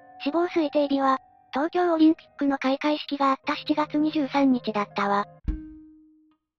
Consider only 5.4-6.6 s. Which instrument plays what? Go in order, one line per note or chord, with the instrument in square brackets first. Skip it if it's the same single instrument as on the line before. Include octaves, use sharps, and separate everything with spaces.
[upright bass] D#4